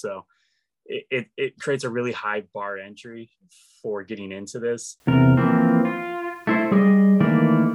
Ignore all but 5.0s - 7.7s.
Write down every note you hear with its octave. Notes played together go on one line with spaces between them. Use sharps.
E2 C3 A#4
E3 F3 A#3 C4
F4
A3 E4 C5
G3 G#4 D5 D#5
D#3 E3 A3 A#3 D5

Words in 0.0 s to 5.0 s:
So it, it, it creates a really high bar entry for getting into this.